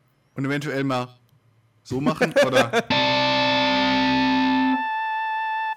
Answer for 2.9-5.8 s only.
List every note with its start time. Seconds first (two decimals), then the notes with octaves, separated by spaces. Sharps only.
2.91 C4 D5 A5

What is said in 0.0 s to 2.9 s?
und eventuell mal so machen oder